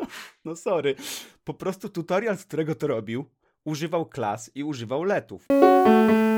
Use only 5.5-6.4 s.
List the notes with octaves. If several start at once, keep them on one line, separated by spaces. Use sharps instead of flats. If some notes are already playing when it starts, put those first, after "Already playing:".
Already playing: C#4
F#4
A3
A3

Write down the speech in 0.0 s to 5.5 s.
no sorry, po prostu tutorial, z którego to robił, używał klas i używał letów.